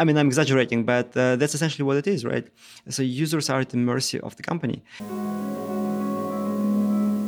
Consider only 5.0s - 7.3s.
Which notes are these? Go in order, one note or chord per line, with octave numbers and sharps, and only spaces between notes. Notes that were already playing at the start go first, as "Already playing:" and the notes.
Already playing: G#2
F#4
E3
C#4
G#2
F#4
E3
C#4
G#2
E4
G#3
B3
G#2
E4
G#3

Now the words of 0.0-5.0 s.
I mean, I'm exaggerating, but uh, that's essentially what it is, right? So users are at the mercy of the company